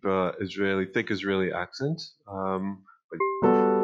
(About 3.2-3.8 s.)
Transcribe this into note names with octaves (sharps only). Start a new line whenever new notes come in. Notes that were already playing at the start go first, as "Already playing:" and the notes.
Already playing: G4
G3 B3 F#4 A4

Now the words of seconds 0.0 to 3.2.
uh, Israeli, thick Israeli accent, um, but